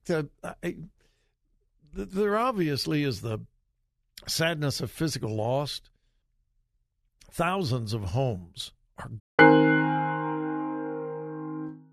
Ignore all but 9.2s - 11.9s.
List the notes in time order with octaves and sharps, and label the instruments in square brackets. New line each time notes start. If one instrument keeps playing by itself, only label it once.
[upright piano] D#3 C4 A#4 G#5 F#6 C7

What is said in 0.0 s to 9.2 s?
that I, there obviously is the sadness of physical loss. Thousands of homes are